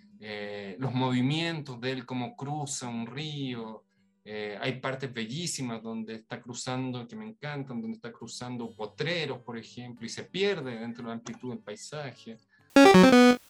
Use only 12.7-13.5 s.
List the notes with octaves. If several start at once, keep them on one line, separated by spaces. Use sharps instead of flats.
C#4
G4
F#3
C4
B3